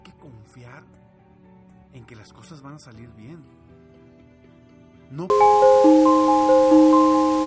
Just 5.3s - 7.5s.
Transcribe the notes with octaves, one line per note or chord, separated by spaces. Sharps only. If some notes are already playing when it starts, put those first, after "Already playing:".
Already playing: G#4 C5 C6
G#5
C5
D#4
C6
G#5
C5
D#4
C6
G#5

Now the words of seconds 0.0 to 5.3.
que confiar en que las cosas van a salir bien. No